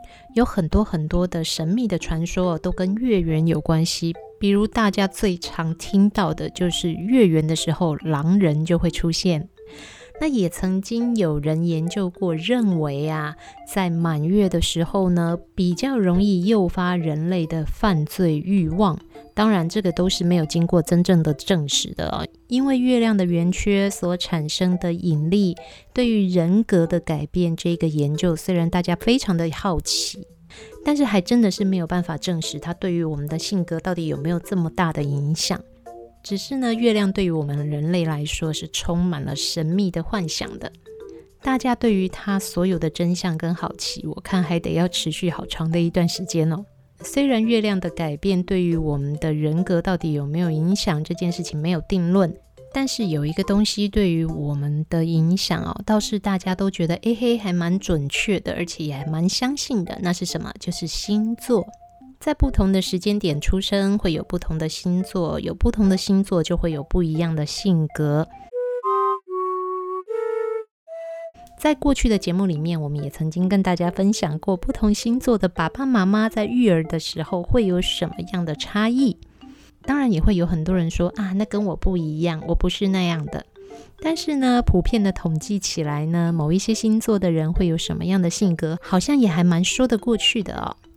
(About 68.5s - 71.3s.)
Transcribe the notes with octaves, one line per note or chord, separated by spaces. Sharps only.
B4
G4 C6 D#6
F#4
A4 A#4
E5